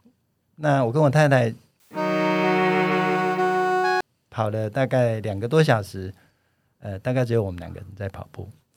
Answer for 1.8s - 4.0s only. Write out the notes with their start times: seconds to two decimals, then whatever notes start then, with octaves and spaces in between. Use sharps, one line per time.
1.95 D#3 F#3 D#4
2.42 F#4
2.90 F#4
3.37 F#4
3.84 G#5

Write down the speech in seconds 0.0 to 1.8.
那我跟我太太